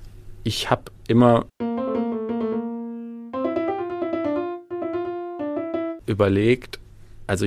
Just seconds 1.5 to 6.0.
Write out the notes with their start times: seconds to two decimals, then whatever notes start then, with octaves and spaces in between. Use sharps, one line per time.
1.60 A#3
1.77 C4
1.87 A3
1.95 A#3
2.12 A3
2.29 A#3
2.40 A3
2.52 A#3
3.33 C4
3.44 E4
3.56 E4
3.68 G4
3.78 F4
3.90 F4
4.02 E4
4.13 E4
4.24 D4
4.36 F4
4.70 F4
4.82 E4
4.93 F4
5.05 F4
5.39 D4
5.56 E4
5.74 E4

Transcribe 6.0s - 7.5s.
überlegt, also